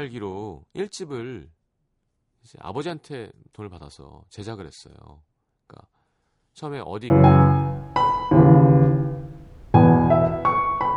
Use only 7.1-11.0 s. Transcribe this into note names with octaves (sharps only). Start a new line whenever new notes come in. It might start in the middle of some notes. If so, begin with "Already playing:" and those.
Already playing: F#2 C#3 E3
G#5
B5
D#2 C#3 E3
E2 B2 G#5
E5
C#6
B5